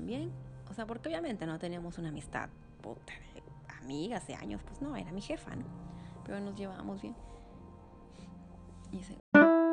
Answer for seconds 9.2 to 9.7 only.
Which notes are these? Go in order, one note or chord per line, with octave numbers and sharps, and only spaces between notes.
D4
E4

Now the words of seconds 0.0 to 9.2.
bien. O sea, porque obviamente no teníamos una amistad puta de amiga hace años, pues no, era mi jefa, ¿no? Pero nos llevábamos bien. Y,